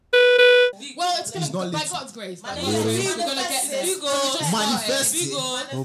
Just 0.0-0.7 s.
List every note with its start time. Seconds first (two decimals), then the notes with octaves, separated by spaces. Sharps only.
0.13 B4
0.38 B4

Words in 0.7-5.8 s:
big. Well, it's gonna It's not by little. God's grace. By Man, God's grace, yeah. we're gonna get there. Manifest it. We just Manifest started. it. It will